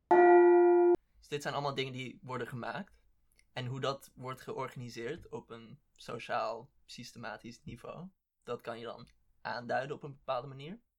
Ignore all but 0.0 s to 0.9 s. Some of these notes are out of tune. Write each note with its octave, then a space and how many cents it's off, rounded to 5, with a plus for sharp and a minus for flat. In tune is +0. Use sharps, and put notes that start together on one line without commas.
F4 +0 F5 +25 A5 -20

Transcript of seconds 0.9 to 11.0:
Dus dit zijn allemaal dingen die worden gemaakt. En hoe dat wordt georganiseerd op een sociaal, systematisch niveau, dat kan je dan aanduiden op een bepaalde manier.